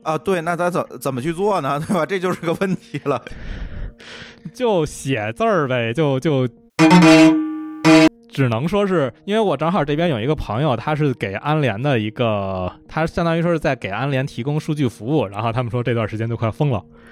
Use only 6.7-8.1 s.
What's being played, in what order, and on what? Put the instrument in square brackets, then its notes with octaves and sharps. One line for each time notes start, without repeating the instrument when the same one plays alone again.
[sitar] D#3
F3
D#3
D#3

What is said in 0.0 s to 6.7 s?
啊，对，那咱怎怎么去做呢？对吧？这就是个问题了。就写字儿呗，就就